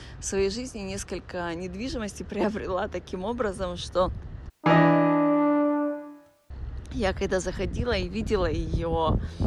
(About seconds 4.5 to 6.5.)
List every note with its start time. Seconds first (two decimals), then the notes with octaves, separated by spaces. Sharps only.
4.66 E3 D4 D#5